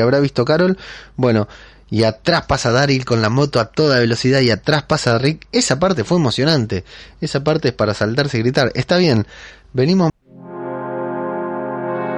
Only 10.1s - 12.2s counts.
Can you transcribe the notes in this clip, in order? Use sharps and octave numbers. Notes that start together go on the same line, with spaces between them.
C3 F3 G#3
F#4
F4
F#4
F#4